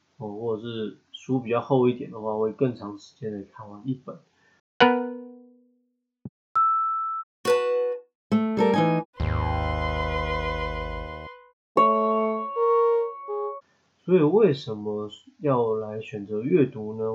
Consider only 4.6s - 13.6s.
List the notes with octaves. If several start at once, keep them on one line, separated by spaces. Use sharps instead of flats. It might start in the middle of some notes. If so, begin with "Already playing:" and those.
B3 A#4 B4 F#5
E6
F#4 B4 A5
A3
G3 A4 A#4
E3 D#4 G#5
G#1 D#2 B4 C6
A3 C#5
A#4
G#4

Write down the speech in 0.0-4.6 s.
哦，或者是书比较厚一点的话，会更长时间的看完一本。